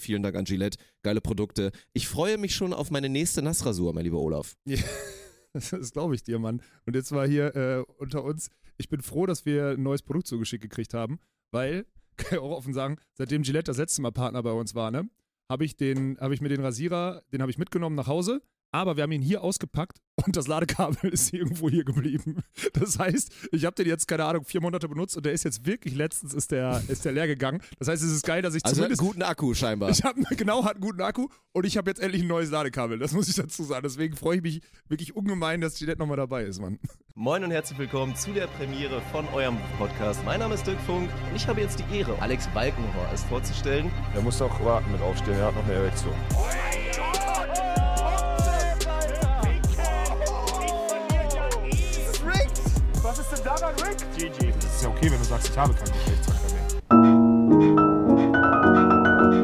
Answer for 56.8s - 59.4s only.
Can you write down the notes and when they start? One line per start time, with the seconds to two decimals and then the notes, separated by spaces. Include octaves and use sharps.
56.91 A#2 A#3 E4 E6
57.48 D#3 G#3 D#4
57.77 E6
58.06 A#2 A#3 C#4 E4
58.34 F#6
58.43 E6
58.53 D#6
58.63 F#3 A#3 D#4 F#6
58.76 E6
58.90 E6
59.05 F#6
59.19 F#3 A#3 D#4 E6